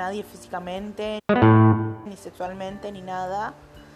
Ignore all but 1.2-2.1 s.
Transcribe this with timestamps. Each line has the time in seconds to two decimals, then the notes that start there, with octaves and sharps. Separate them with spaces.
1.29 G#3
1.36 B3
1.42 A2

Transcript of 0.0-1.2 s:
nadie físicamente,